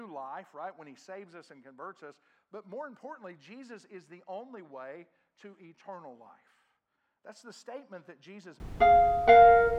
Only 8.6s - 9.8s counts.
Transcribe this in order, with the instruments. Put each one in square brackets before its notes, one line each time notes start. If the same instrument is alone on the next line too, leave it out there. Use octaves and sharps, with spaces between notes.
[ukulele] G#4 F5
[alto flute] A#4 [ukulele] F5 F#5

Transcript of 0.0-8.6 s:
life, right, when he saves us and converts us. But more importantly, Jesus is the only way to eternal life. That's the statement that Jesus